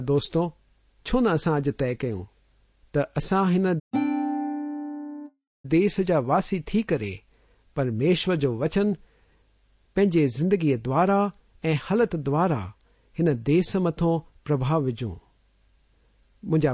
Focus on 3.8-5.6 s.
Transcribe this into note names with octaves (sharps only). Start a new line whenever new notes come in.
C4 D4 G5